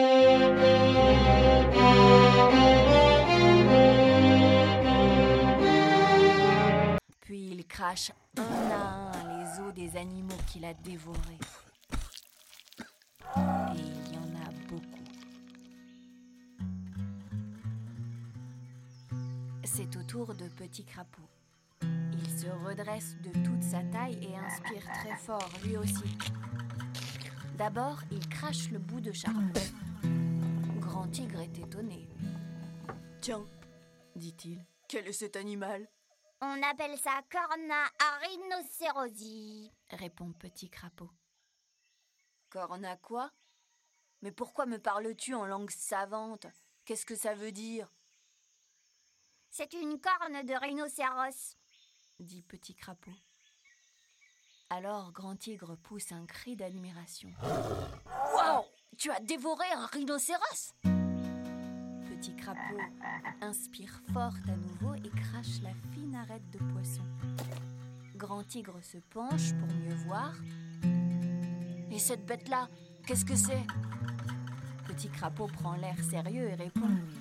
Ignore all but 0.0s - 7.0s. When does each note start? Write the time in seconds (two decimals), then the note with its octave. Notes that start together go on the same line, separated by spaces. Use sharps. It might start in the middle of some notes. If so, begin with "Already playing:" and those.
Already playing: C4
0.18 G#1 G#2 F3
0.57 C4
0.96 C2 B2 G#3
1.73 C2 C3 G3 B3
2.51 C2 B2 G#3 C4
2.89 D4
3.28 B1 B2 G#3 F4
3.67 C4
4.06 G2 D#3 G3
4.82 C2 B2 G3 C4
5.60 F2 D#3 G#3 G4
6.38 F2 D3 G#3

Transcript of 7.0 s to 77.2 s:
puis il crache un à un les os des animaux qu'il a dévorés. Et il y en a beaucoup. C'est au tour de Petit Crapaud. Il se redresse de toute sa taille et inspire très fort, lui aussi. D'abord, il crache le bout de charbon. Grand Tigre est étonné. Tiens, dit-il, quel est cet animal? On appelle ça Corna à rhinocérosi. répond Petit Crapaud. Corna quoi? Mais pourquoi me parles-tu en langue savante? Qu'est-ce que ça veut dire? C'est une corne de rhinocéros. dit Petit Crapaud. Alors Grand Tigre pousse un cri d'admiration. Waouh Tu as dévoré un rhinocéros Petit Crapaud inspire fort à nouveau et crache la fine arête de poisson. Grand Tigre se penche pour mieux voir. Et cette bête-là, qu'est-ce que c'est? Petit Crapaud prend l'air sérieux et répond